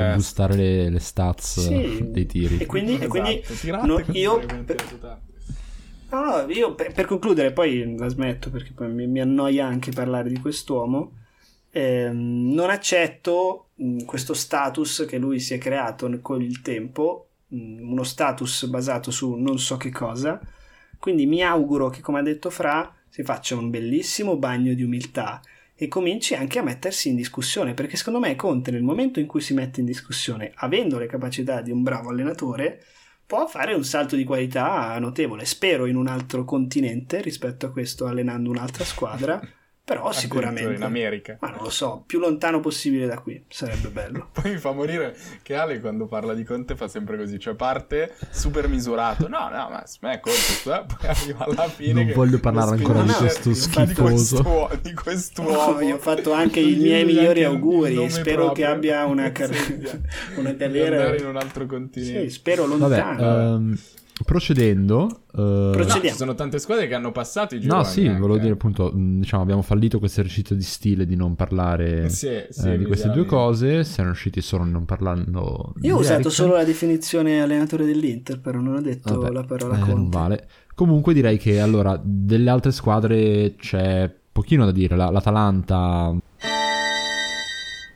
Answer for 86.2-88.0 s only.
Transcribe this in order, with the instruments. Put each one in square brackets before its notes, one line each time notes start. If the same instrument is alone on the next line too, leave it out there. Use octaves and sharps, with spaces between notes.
[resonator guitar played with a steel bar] A3 D4 [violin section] G6 A#6 B6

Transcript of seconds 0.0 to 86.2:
testa. boostare le, le stats Sì. dei tiri. E quindi, e quindi Esatto, tirate no, contro io totali. No, no, io per, per concludere, poi la smetto perché poi mi, mi annoia anche parlare di quest'uomo. Ehm, non accetto mh, questo status che lui si è creato con il tempo, mh, uno status basato su non so che cosa. Quindi mi auguro che, come ha detto Fra, si faccia un bellissimo bagno di umiltà e cominci anche a mettersi in discussione, perché secondo me Conte nel momento in cui si mette in discussione, avendo le capacità di un bravo allenatore, può fare un salto di qualità notevole. Spero in un altro continente rispetto a questo, allenando un'altra squadra, però sicuramente. in America. Ma non lo so, più lontano possibile da qui, sarebbe bello. Poi mi fa morire che Ale quando parla di Conte fa sempre così, cioè parte super misurato, no no ma me è Conte, eh, poi arriva alla fine Non che voglio parlare ancora di questo di schifoso. di quest'uomo. No, io ho fatto anche i miei migliori auguri. Spero che proprio. abbia una, car- Sì, una andare in carriera. un altro continente. Sì, spero Vabbè, lontano. Procedendo. eh, No, ci sono tante squadre che hanno passato i gironi. No, sì, anche. volevo dire appunto, diciamo, abbiamo fallito questo esercizio di stile di non parlare Sì, eh, sì, di queste due cose, siamo riusciti solo non parlando Io ho usato Eriksen. solo la definizione allenatore dell'Inter, però non ho detto Vabbè, la parola eh, Conte. non vale. Comunque direi che allora delle altre squadre c'è pochino da dire. La- L'Atalanta